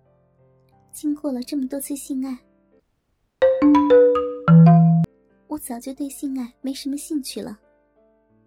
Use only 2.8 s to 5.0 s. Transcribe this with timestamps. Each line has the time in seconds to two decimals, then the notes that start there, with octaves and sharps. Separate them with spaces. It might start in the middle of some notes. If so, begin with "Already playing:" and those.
3.42 C5
3.62 D4
3.75 B5
3.90 B4
4.15 D#6
4.48 E3
4.66 F5